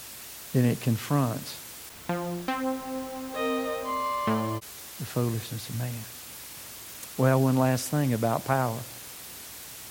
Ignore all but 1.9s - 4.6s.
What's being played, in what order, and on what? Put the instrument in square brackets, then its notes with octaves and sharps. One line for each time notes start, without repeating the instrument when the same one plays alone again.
[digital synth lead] F3
C4
[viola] A#4 D#5
D5 C6
[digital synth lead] A2